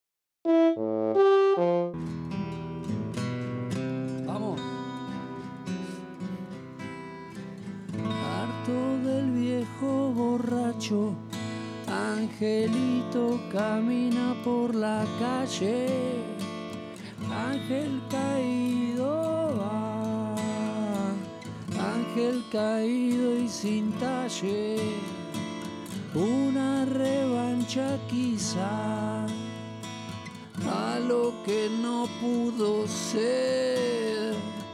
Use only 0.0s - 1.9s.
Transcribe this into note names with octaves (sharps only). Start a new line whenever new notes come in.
E4
A2
G4
F3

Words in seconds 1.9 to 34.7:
Vamos. Harto del viejo borracho, Angelito camina por la calle. Ángel caído ángel caído y sin talle. Una revancha quizá a lo que no pudo ser,